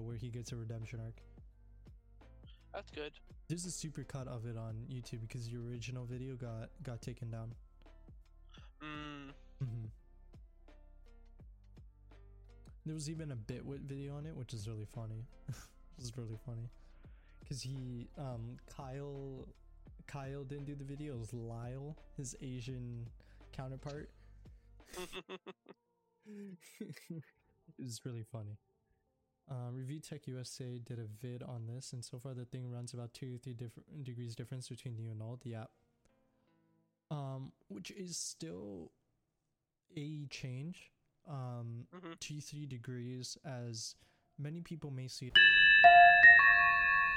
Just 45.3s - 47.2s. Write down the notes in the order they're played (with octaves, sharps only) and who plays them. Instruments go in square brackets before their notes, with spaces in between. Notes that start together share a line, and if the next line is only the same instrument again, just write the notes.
[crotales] G#6 A6 E7 [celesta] F#7
[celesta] F5
A#6
[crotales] C#6